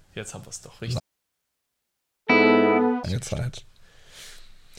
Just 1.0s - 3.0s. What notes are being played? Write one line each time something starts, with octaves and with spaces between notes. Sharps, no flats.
G#2 B3 E4 A4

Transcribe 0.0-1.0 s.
jetzt haben wir es doch richtig.